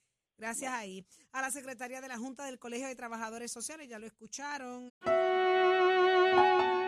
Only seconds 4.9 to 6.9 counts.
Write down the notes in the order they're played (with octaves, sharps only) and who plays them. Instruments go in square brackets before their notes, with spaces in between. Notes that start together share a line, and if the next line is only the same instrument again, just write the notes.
[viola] F#4 [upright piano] E5
[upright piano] F#5
G#5
A5